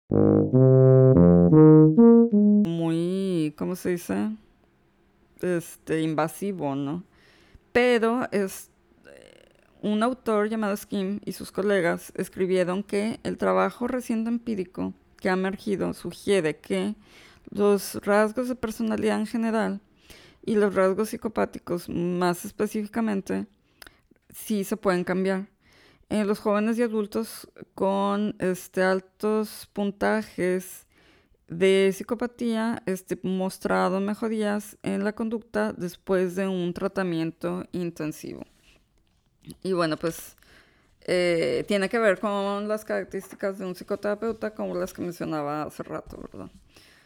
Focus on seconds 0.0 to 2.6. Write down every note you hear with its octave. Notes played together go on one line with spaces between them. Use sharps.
G#1
C3
F2
D#3
A#3
G#3